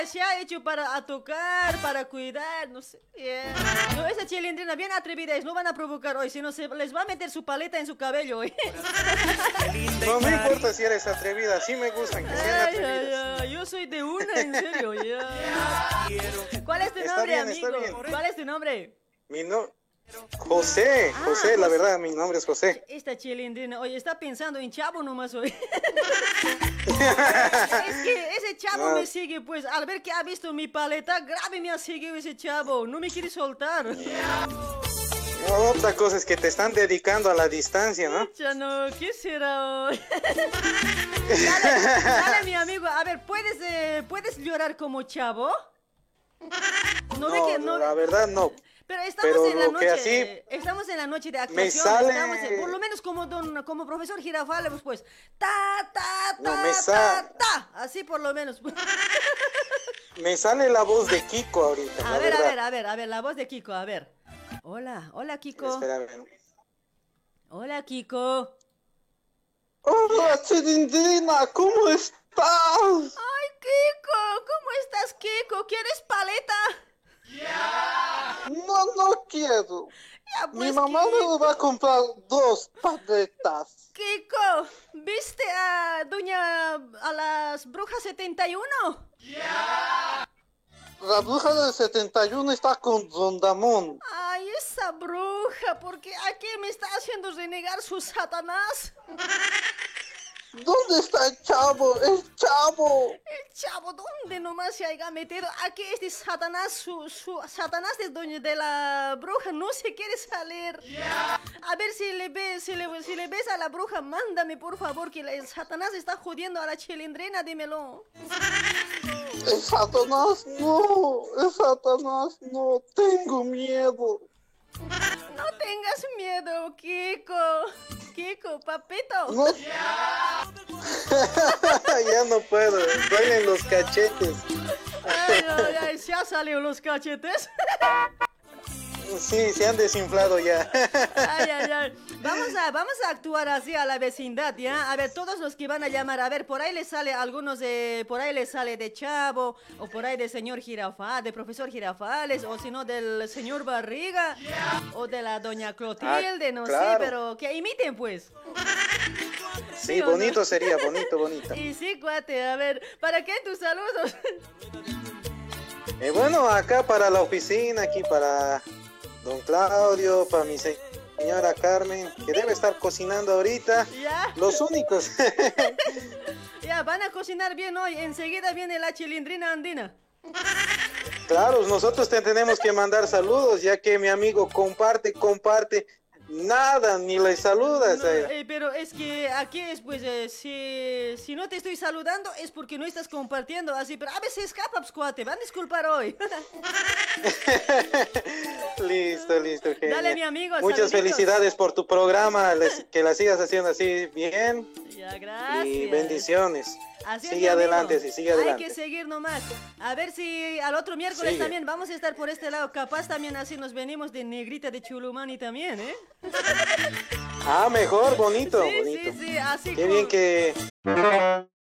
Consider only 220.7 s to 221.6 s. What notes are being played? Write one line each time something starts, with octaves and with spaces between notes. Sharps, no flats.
G2
F3
G#3
G3
F#3